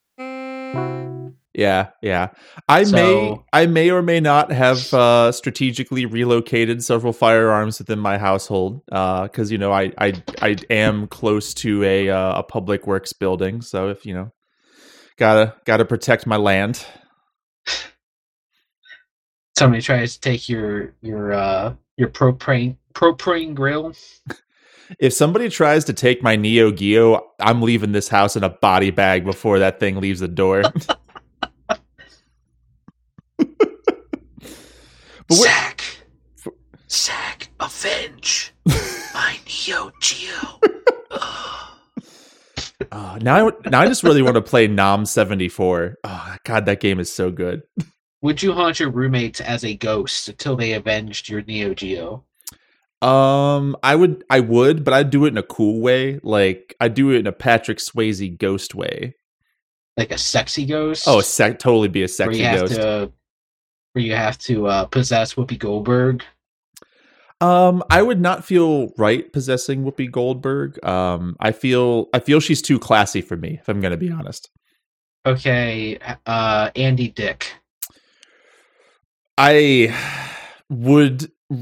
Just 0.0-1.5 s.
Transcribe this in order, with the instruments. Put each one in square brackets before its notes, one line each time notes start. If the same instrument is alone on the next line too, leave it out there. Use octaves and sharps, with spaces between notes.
[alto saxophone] C4
[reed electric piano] C3 E4 F#4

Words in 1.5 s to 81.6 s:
Yeah, yeah. I So- may I may or may not have uh, strategically relocated several firearms within my household because you know I, I I am close to a uh, a public works building, so if you know gotta gotta protect my land. Somebody tries to take your your uh your propane propane grill. If somebody tries to take my Neo Geo, I'm leaving this house in a body bag before that thing leaves the door. But what- Zack, Zack, avenge my Neo Geo. Uh, now, I, now I just really want to play Nom 74. Oh, God, that game is so good. Would you haunt your roommates as a ghost until they avenged your Neo Geo? Um, I would, I would, but I'd do it in a cool way. Like I'd do it in a Patrick Swayze ghost way. Like a sexy ghost? Oh, sec- totally be a where sexy you have ghost. to where you have to uh, possess Whoopi Goldberg. Um, I would not feel right possessing Whoopi Goldberg. Um, I feel, I feel she's too classy for me. If I'm gonna be honest, Okay, uh, Andy Dick. I would,